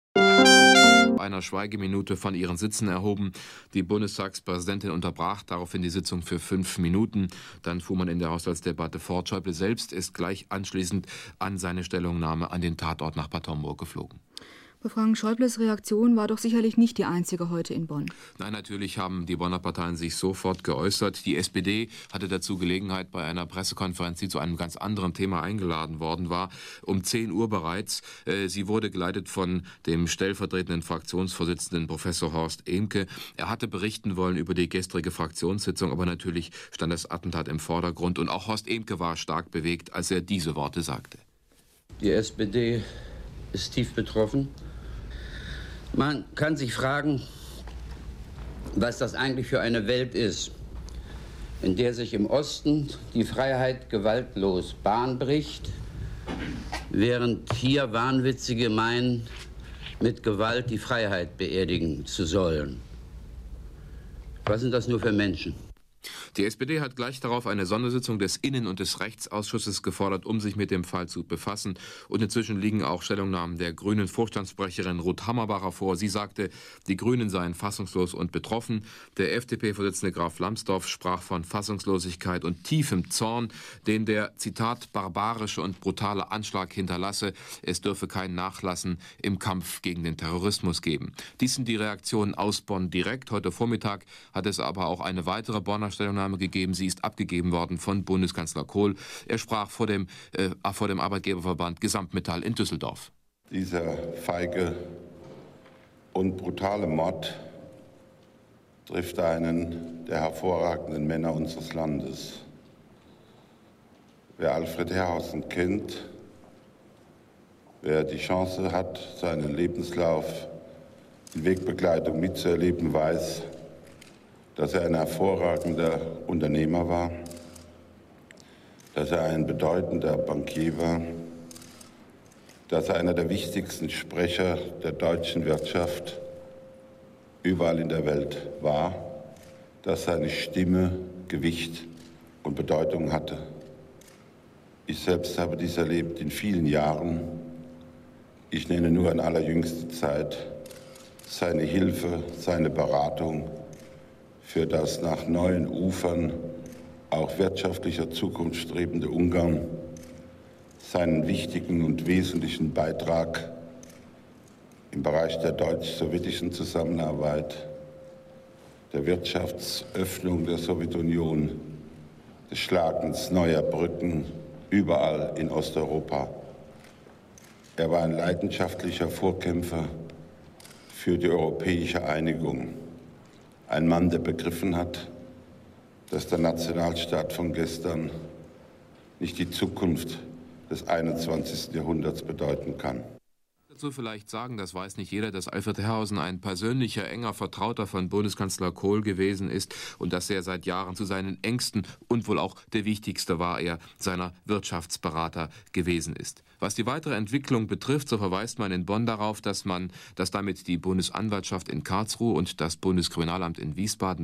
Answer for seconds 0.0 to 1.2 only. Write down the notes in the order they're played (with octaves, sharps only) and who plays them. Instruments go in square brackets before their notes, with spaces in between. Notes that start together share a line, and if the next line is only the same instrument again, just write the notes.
[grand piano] G3 [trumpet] F5
[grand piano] C4
[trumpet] G5
[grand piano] C4
[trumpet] F5
[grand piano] A#3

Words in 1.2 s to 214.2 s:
einer Schweigeminute von ihren Sitzen erhoben. Die Bundestagspräsidentin unterbrach daraufhin die Sitzung für fünf Minuten. Dann fuhr man in der Haushaltsdebatte fort. Schäuble selbst ist gleich anschließend an seine Stellungnahme an den Tatort nach Bad Homburg geflogen. Frank Schäubles Reaktion war doch sicherlich nicht die einzige heute in Bonn. Nein, natürlich haben die Bonner Parteien sich sofort geäußert. Die SPD hatte dazu Gelegenheit bei einer Pressekonferenz, die zu einem ganz anderen Thema eingeladen worden war, um 10 Uhr bereits. Äh, sie wurde geleitet von dem stellvertretenden Fraktionsvorsitzenden Professor Horst Emke. Er hatte berichten wollen über die gestrige Fraktionssitzung, aber natürlich stand das Attentat im Vordergrund und auch Horst Emke war stark bewegt, als er diese Worte sagte. Die SPD ist tief betroffen. Man kann sich fragen, was das eigentlich für eine Welt ist, in der sich im Osten die Freiheit gewaltlos Bahn bricht, während hier Wahnwitzige meinen, mit Gewalt die Freiheit beerdigen zu sollen. Was sind das nur für Menschen? Die SPD hat gleich darauf eine Sondersitzung des Innen- und des Rechtsausschusses gefordert, um sich mit dem Fall zu befassen. Und inzwischen liegen auch Stellungnahmen der grünen Vorstandssprecherin Ruth Hammerbacher vor. Sie sagte, die Grünen seien fassungslos und betroffen. Der FDP-Vorsitzende Graf Lambsdorff sprach von Fassungslosigkeit und tiefem Zorn, den der, Zitat, barbarische und brutale Anschlag hinterlasse. Es dürfe kein Nachlassen im Kampf gegen den Terrorismus geben. Dies sind die Reaktionen aus Bonn direkt. Heute Vormittag hat es aber auch eine weitere Bonner Stellungnahme gegeben. Sie ist abgegeben worden von Bundeskanzler Kohl. Er sprach vor dem, äh, vor dem Arbeitgeberverband Gesamtmetall in Düsseldorf. Dieser feige und brutale Mord trifft einen der hervorragenden Männer unseres Landes. Wer Alfred Herrhausen kennt, wer die Chance hat, seinen Lebenslauf in Wegbegleitung mitzuerleben, weiß, dass er ein hervorragender Unternehmer war, dass er ein bedeutender Bankier war, dass er einer der wichtigsten Sprecher der deutschen Wirtschaft überall in der Welt war, dass seine Stimme Gewicht und Bedeutung hatte. Ich selbst habe dies erlebt in vielen Jahren. Ich nenne nur in allerjüngster Zeit seine Hilfe, seine Beratung, für das nach neuen Ufern auch wirtschaftlicher Zukunft strebende Ungarn seinen wichtigen und wesentlichen Beitrag im Bereich der deutsch-sowjetischen Zusammenarbeit, der Wirtschaftsöffnung der Sowjetunion, des Schlagens neuer Brücken überall in Osteuropa. Er war ein leidenschaftlicher Vorkämpfer für die europäische Einigung. Ein Mann, der begriffen hat, dass der Nationalstaat von gestern nicht die Zukunft des 21. Jahrhunderts bedeuten kann dazu vielleicht sagen, das weiß nicht jeder, dass Alfred Herrhausen ein persönlicher, enger Vertrauter von Bundeskanzler Kohl gewesen ist und dass er seit Jahren zu seinen engsten und wohl auch der wichtigste war er seiner Wirtschaftsberater gewesen ist. Was die weitere Entwicklung betrifft, so verweist man in Bonn darauf, dass man, dass damit die Bundesanwaltschaft in Karlsruhe und das Bundeskriminalamt in Wiesbaden